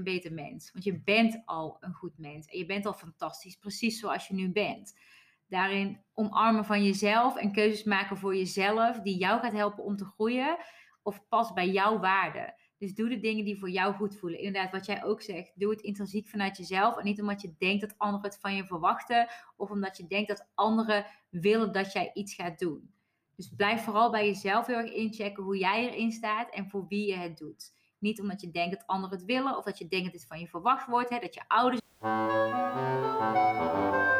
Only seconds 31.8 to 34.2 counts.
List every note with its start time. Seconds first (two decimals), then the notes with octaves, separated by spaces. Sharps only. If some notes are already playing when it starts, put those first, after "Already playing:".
32.02 A2
32.29 C#5
32.52 B3
32.74 C3
33.02 A4
33.19 A2
33.35 F#5
33.58 E2
33.72 G2
33.93 C5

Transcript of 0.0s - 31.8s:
beter mens. Want je bent al een goed mens en je bent al fantastisch, precies zoals je nu bent. Daarin omarmen van jezelf en keuzes maken voor jezelf, die jou gaat helpen om te groeien of past bij jouw waarden. Dus doe de dingen die voor jou goed voelen. Inderdaad, wat jij ook zegt, doe het intrinsiek vanuit jezelf en niet omdat je denkt dat anderen het van je verwachten of omdat je denkt dat anderen willen dat jij iets gaat doen. Dus blijf vooral bij jezelf heel erg inchecken hoe jij erin staat en voor wie je het doet. Niet omdat je denkt dat anderen het willen of dat je denkt dat het van je verwacht wordt. Hè, dat je ouders